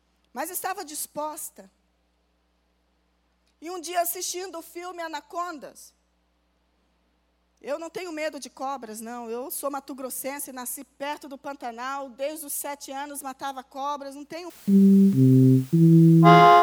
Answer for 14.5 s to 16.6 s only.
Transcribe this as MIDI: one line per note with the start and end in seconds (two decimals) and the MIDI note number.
14.68 15.08 55
15.14 15.56 48
15.73 16.43 52
16.25 16.60 65
16.25 16.60 68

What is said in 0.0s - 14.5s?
mas estava disposta. E um dia assistindo o filme Anacondas, eu não tenho medo de cobras, não. Eu sou mato-grossense, nasci perto do Pantanal, desde os sete anos matava cobras, não tenho